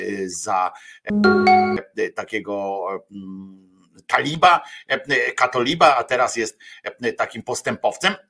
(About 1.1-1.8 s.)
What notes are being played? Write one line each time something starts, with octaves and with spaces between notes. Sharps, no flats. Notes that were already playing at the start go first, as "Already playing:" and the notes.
Already playing: G#3
F#4 F6
F#5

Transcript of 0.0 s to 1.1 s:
za